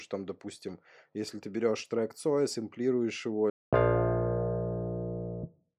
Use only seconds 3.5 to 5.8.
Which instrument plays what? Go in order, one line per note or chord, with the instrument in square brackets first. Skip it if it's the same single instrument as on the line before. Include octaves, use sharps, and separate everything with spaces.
[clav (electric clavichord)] A#1 F3 F5